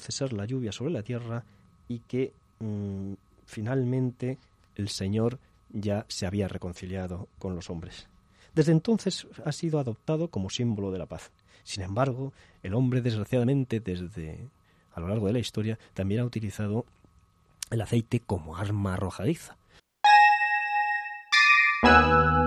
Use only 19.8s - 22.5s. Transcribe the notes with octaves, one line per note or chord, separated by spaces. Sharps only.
G#5 A#6 E7
D6 A6 A#6 C7 D7 D#7
D#2 B3 G#5 E6 F#6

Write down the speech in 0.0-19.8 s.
cesar la lluvia sobre la tierra y que Mm, finalmente el Señor ya se había reconciliado con los hombres. Desde entonces ha sido adoptado como símbolo de la paz. Sin embargo, el hombre, desgraciadamente, desde a lo largo de la historia, también ha utilizado el aceite como arma arrojadiza.